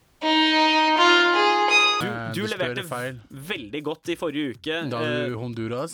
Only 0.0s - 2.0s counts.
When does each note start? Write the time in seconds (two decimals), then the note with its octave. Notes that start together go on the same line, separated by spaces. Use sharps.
0.22 D#4
0.97 F4
1.33 G#4
1.69 D#6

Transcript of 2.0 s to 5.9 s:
Eh, du du leverte feil. veldig godt i forrige uke. Da har Eh, du Honduras.